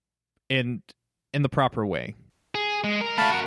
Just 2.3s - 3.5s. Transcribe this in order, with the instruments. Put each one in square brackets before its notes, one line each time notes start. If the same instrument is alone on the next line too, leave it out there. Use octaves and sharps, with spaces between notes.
[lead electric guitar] G#4
G#3
A#4
[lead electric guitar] A3 F#4 [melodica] F5 A5 B5
[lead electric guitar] F#4 A#4 [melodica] F#5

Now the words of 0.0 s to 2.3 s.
in in the proper way.